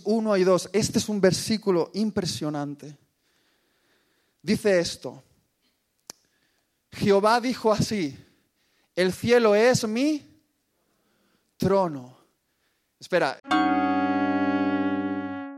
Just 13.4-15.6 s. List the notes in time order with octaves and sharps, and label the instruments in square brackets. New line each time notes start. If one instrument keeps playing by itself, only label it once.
[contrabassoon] G2 [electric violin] C#4 [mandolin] D#4 C#6 F6 [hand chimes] F#5